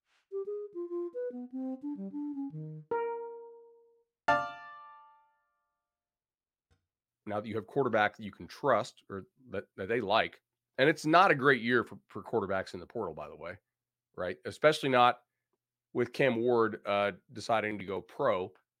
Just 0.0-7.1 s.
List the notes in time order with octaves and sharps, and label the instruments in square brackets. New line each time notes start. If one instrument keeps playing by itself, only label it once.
[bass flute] G4
G#4
F4
F4
B4
B3
C4
D4
G3
D4
C#4
D#3
[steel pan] A#4
[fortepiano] D5 F5 A5